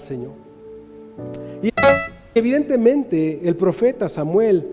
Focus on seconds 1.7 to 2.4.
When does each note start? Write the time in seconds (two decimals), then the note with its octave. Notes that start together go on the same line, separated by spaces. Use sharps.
1.78 E5
1.83 C#4
1.88 E5